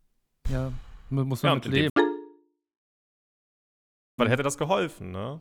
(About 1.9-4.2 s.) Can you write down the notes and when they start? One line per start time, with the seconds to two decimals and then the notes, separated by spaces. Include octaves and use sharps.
1.96 D4 F4 G#4 A4 A#5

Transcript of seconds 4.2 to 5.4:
Fall hätte das geholfen, ne?